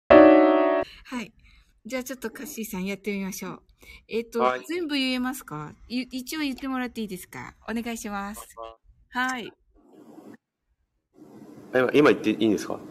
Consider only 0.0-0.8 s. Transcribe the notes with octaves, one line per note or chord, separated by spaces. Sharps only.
D4 D#4 F#4 C#5 D5 E5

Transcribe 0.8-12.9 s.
はい。じゃあちょっとカッシーさんやってみましょう。えっ、と、はい全部言えますか？い一応言ってもらっていいですか？お願いします。はい。今、今言っていいんですか？